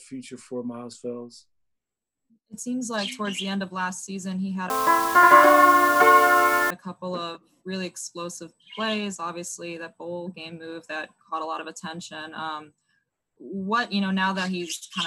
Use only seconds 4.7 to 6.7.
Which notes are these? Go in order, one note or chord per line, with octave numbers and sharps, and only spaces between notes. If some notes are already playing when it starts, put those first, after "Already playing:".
Already playing: A3 C4
E4
F4
E4
D4 F4
D4 F4
F4 A4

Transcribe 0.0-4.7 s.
future for Miles Fells. It seems like towards the end of last season, he had